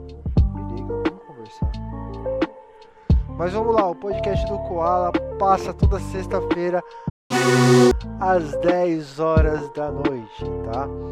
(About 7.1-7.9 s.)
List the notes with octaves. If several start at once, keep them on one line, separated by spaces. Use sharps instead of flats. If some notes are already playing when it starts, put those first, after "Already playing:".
C3 B3 F#4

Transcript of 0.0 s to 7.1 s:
me liga, vamos conversar. Mas vamos lá, o podcast do Koala passa toda sexta-feira